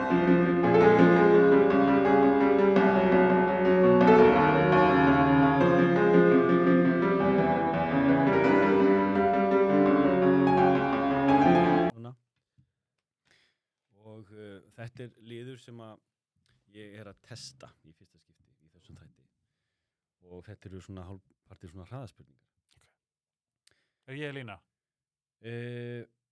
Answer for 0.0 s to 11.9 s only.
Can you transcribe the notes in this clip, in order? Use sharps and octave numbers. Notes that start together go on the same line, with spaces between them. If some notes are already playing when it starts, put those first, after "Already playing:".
Already playing: C2 C5
F3
F3
F3
A#2 G#4
A4
G#3 G#4
F3
G#3
C#2
G3
C#2
G3
C#2 G#4
C#2
G3
G3
C2
F#3
C2
C2
F#3
F#3
B2
C2
A4
D#2 A#4
D#2
F#3
D#2
C#3
D#2
C#3
C#3
F3 C5
F3
G#3
F3
C3
F3
F3
C3
G3
E2
E3
E3
E2
C#3
E3
G3
A#4
G2 B4
G3
G2
G3
G3 F5
G3
G3
D3
C#2
F#3
C#3
F#3
G#5
C#2 G5
C#2
C#2
C#3
D2 G#5
F3 G5
G#5
D2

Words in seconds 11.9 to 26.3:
núna. Og uh, þetta er liður sem að ég er að testa í fyrsta skipti í þessum þætti. Og þetta eru svona hálfpartir svona hraðaspurningar. er ég Lína? Uh,